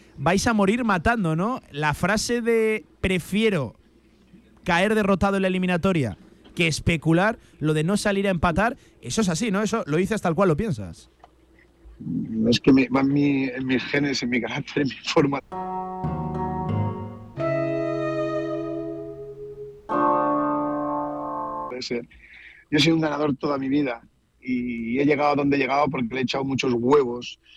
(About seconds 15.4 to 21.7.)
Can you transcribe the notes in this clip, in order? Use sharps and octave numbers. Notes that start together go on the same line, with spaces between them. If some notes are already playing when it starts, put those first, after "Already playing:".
F#3
D#2 F3
F#3
G#2 G#3 A#3
C#3 E4 G#4 D#5 E5
D3 F3 A3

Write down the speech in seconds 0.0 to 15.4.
vais a morir matando, ¿no? La frase de prefiero caer derrotado en la eliminatoria que especular, lo de no salir a empatar, eso es así, ¿no? Eso lo dices tal cual lo piensas. Es que me- va en, mi- en mis genes, en mi carácter, en mi forma